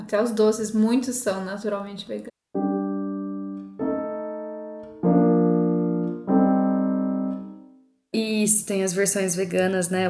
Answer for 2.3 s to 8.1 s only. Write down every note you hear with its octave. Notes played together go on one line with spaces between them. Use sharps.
G3 D4 G4
A3 D#4 A4
F3 A#3 D4
G3 C4 D#4 A4